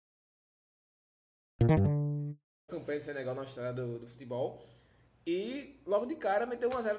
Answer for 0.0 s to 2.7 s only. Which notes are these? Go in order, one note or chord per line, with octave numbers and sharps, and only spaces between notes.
A#2
D#3
G2
D3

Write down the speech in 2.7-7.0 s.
campanha do Senegal na história do, do futebol. E logo de cara meteu 1x0